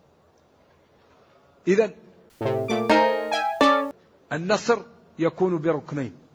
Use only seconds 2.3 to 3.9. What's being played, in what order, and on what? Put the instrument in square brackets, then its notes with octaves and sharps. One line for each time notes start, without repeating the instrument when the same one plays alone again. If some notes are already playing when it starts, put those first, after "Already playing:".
[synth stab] A2 C3
A#2 A3 D6
[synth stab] A3 C5 G#5 [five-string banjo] D#4 A#4
[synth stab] E5 G5 G#5
[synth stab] C#4 A4 [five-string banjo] D5